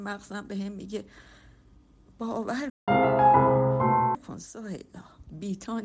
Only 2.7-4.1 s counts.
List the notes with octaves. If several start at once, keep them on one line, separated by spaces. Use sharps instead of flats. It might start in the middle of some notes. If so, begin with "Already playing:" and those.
C2 C3 G#3 F5
E5
G#5
C2 C3 G#3 B5
B2 A3 C6